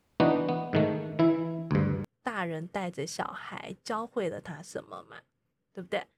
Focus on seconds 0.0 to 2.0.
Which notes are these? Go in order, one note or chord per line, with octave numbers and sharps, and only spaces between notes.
E3 B3 D4 D#4 F#4
B3
G#2 D#3 A3
E3 E4
D2 G2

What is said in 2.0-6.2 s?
大人带着小孩教会了他什么嘛，对不对？